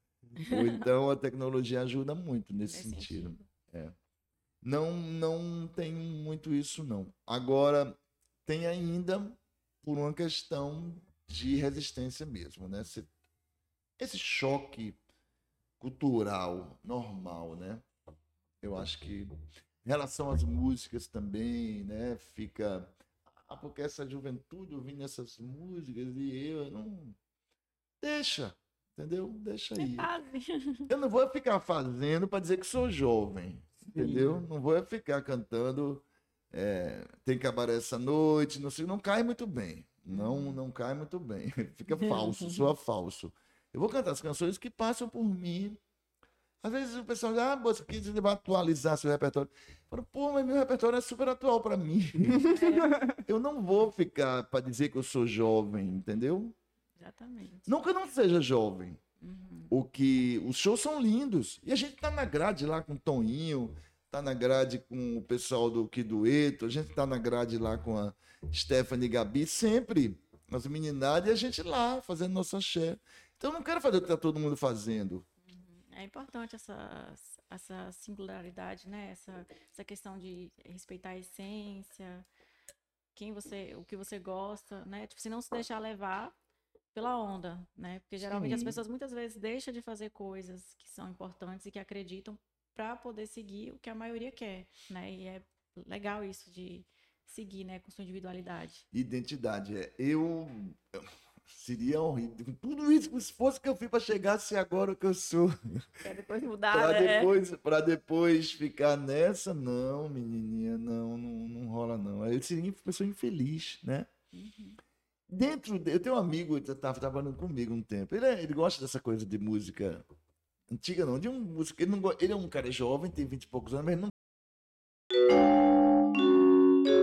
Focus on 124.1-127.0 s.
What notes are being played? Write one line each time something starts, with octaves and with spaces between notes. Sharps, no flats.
F#4 B4
G#3 D4 C#5 F5 G5
C#4 F#4
F#4 G#4 C#5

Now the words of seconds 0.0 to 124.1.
ou então a tecnologia ajuda muito nesse sentido. sentido. É. Não, não tem muito isso, não. Agora, tem ainda por uma questão de resistência mesmo, né? Você esse choque cultural normal, né? Eu acho que em relação às músicas também, né? Fica ah, porque essa juventude ouvindo essas músicas e eu não deixa, entendeu? Deixa aí. Eu não vou ficar fazendo para dizer que sou jovem, entendeu? Não vou ficar cantando é, tem cabaré essa noite, não sei, não cai muito bem. Não, não cai muito bem. Fica falso, soa falso. Eu vou cantar as canções que passam por mim. Às vezes o pessoal diz, ah, você quis atualizar seu repertório. Eu falo, pô, mas meu repertório é super atual para mim. eu não vou ficar para dizer que eu sou jovem, entendeu? Exatamente. Nunca não seja jovem. Uhum. O que os shows são lindos. E a gente tá na grade lá com o Toninho, tá na grade com o pessoal do Que Dueto, a gente tá na grade lá com a Stephanie Gabi, sempre as meninadas e a gente lá fazendo nossa chefe. Então eu não quero fazer o que está todo mundo fazendo. É importante essa, essa singularidade, né? Essa, essa questão de respeitar a essência, quem você, o que você gosta, né? Tipo, se não se deixar levar pela onda, né? Porque geralmente Sim. as pessoas muitas vezes deixam de fazer coisas que são importantes e que acreditam para poder seguir o que a maioria quer, né? E é legal isso de seguir, né, com sua individualidade. Identidade é eu Seria horrível. Tudo isso, se fosse que eu fiz para chegar a ser agora o que eu sou. Pra depois mudar, pra né? Depois, pra depois ficar nessa, não, menininha, não, não, não rola não. Eu seria uma pessoa infeliz, né? Uhum. Dentro, de, eu tenho um amigo que estava trabalhando comigo um tempo. Ele, é, ele gosta dessa coisa de música antiga, não, de um música. Ele, não, ele é um cara jovem, tem 20 e poucos anos, mas ele não